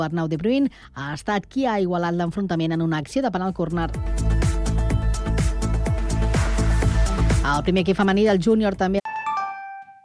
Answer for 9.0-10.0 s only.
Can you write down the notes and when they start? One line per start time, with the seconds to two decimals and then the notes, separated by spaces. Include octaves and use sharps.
9.05 A5
9.16 A5
9.26 D6
9.37 G5